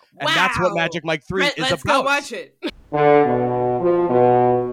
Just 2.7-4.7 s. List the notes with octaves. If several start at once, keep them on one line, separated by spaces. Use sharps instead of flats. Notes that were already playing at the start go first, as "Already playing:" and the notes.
D3
B2
F3
B2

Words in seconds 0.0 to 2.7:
And that's what Magic Mike 3 Brett, is let's about. go watch it.